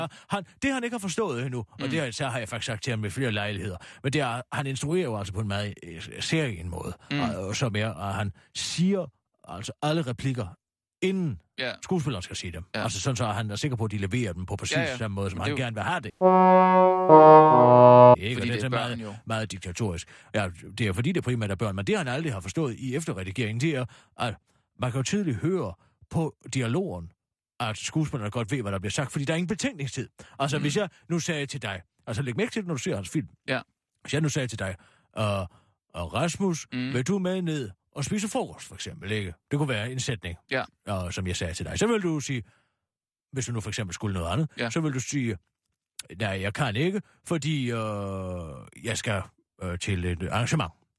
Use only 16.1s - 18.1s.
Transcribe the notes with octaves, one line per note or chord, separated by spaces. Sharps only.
F#3
D#3
B2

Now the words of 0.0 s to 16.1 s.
er... Han, det har han ikke har forstået endnu, og Mm. det har, så har jeg faktisk sagt til ham med flere lejligheder. Men det er, han instruerer jo altså på en meget øh, serien måde, Mm. mm. som er, at han siger altså alle replikker, inden Ja, skuespilleren skal sige dem. Ja. Altså sådan så han er sikker på, at de leverer dem på præcis Ja, ja, samme måde, som Men han det er jo- gerne vil have det.